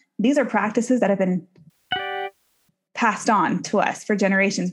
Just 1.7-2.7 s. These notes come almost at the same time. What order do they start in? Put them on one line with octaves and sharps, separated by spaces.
F#5 G4 D5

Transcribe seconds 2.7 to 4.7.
passed on to us for generations.